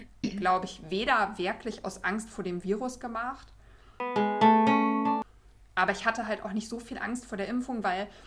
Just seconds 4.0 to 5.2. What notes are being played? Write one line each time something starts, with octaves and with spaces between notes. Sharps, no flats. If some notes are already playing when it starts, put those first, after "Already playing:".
Already playing: B3
G#3
A3
C#4
D4